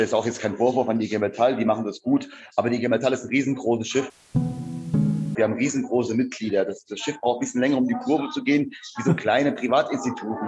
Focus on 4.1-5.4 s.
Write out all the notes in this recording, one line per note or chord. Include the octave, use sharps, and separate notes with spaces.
C#3 E3 B3
D#3 G#3 C#4